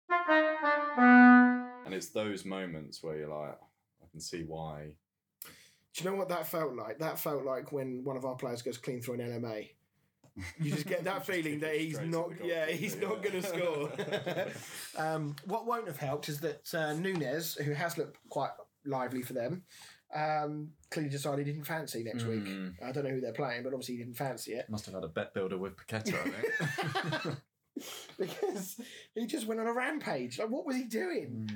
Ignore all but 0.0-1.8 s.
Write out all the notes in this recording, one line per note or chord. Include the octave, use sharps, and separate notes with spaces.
F4
D#4
D4
B3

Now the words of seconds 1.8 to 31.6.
And it's those moments where you're like, I can see why. Do you know what that felt like? That felt like when one of our players goes clean through an LMA. You just get that feeling that he's not. Yeah, he's not going to score. um, what won't have helped is that uh, Nunez, who has looked quite lively for them, um, clearly decided he didn't fancy next week. Mm. I don't know who they're playing, but obviously he didn't fancy it Must have had a bet builder with Paqueta, I think. because he just went on a rampage. Like, what was he doing?